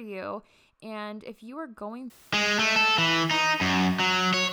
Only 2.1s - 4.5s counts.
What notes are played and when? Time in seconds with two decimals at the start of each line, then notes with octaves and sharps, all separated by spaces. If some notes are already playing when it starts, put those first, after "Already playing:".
2.34 G#3
2.59 A3
2.76 A4
2.98 E3
3.31 D#4
3.61 F#2
4.00 F#3
4.34 C#5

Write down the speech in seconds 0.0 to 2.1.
you. And if you are going